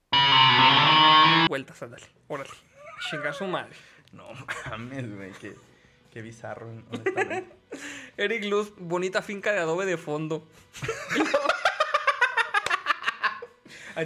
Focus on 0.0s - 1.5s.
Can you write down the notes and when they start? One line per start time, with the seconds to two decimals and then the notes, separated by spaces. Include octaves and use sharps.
0.13 C#3
0.32 C3
0.50 B2
0.58 C3
0.69 C#3
0.77 D3
0.87 D#3
1.23 E3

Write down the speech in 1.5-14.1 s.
vueltas, ándale. Órale. Chinga su madre. No mames, güey, qué, qué bizarro, honestamente. Eric Luz, bonita finca de adobe de fondo. Ahí